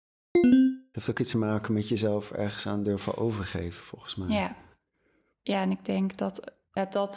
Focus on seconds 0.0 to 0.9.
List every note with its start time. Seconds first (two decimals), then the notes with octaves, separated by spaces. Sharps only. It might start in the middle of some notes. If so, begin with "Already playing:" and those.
0.35 F4
0.44 B3
0.52 C4